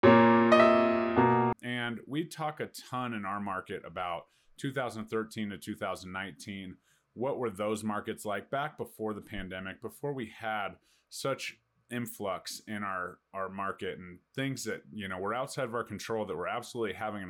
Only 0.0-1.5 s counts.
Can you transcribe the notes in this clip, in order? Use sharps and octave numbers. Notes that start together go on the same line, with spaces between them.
A#2 A#3 C#5
D#5
E5
B2 A#3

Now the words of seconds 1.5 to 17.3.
And we talk a ton in our market about 2013 to 2019. What were those markets like back before the pandemic, before we had such influx in our our market and things that you know were outside of our control that were absolutely having an